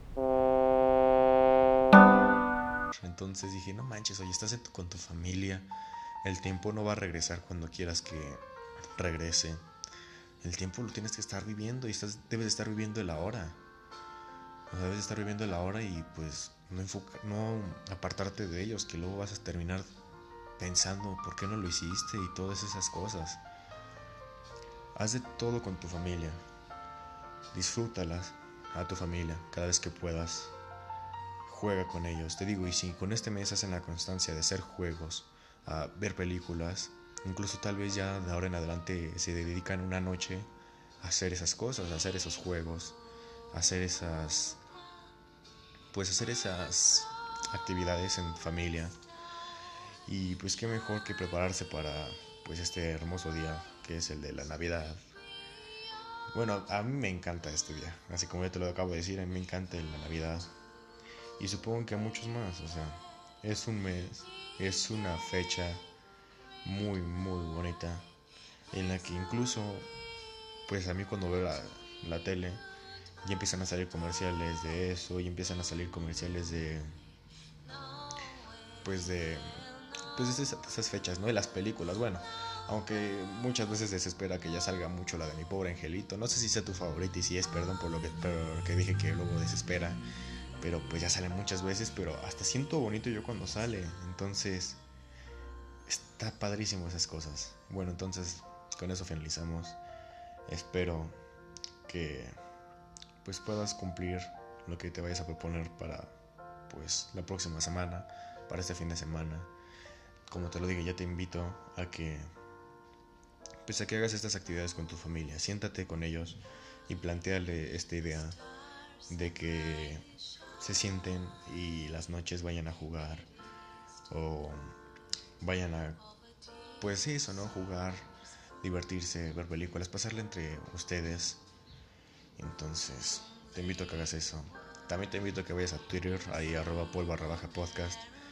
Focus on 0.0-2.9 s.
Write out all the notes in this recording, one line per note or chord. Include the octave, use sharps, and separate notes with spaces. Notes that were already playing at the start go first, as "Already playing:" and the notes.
C3
G3 B3 D4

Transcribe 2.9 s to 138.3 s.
Entonces dije, no manches, oye, estás con tu familia, el tiempo no va a regresar cuando quieras que regrese. El tiempo lo tienes que estar viviendo y estás, debes estar viviendo el ahora. O sea, debes estar viviendo la hora y pues no, enfoca, no apartarte de ellos, que luego vas a terminar pensando por qué no lo hiciste y todas esas cosas. Haz de todo con tu familia. Disfrútalas a tu familia cada vez que puedas. Juega con ellos. Te digo, y si con este mes hacen la constancia de hacer juegos, a ver películas, incluso tal vez ya de ahora en adelante se dedican una noche a hacer esas cosas, a hacer esos juegos, a hacer esas pues hacer esas actividades en familia. Y pues qué mejor que prepararse para pues este hermoso día que es el de la Navidad. Bueno, a mí me encanta este día, así como ya te lo acabo de decir, a mí me encanta la Navidad. Y supongo que a muchos más, o sea, es un mes, es una fecha muy, muy bonita, en la que incluso, pues a mí cuando veo la, la tele, y empiezan a salir comerciales de eso y empiezan a salir comerciales de pues de pues de esas, fechas no de las películas bueno aunque muchas veces desespera que ya salga mucho la de mi pobre angelito. No sé si sea tu favorita y si es perdón por lo que, que dije que luego desespera. Pero pues ya sale muchas veces pero hasta siento bonito yo cuando sale. Entonces está padrísimo esas cosas. Bueno entonces con eso finalizamos. Espero que pues puedas cumplir lo que te vayas a proponer para pues la próxima semana, para este fin de semana. Como te lo digo, ya te invito a que pues a que hagas estas actividades con tu familia. Siéntate con ellos y planteale esta idea de que se sienten y las noches vayan a jugar o vayan a pues eso, ¿no? Jugar, divertirse, ver películas, pasarle entre ustedes entonces, te invito a que hagas eso. También te invito a que vayas a Twitter, ahí arroba baja podcast,